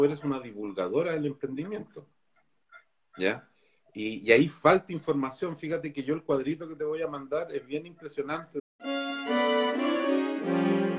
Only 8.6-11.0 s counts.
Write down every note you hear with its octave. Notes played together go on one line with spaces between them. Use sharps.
C#4 F5
A3 B3 A4 D5 F#5 B5
C4 D4 E4 F4 C#5 D5
C#4 D#4 F#4 G#4
F3 G3 C#4 G4 A4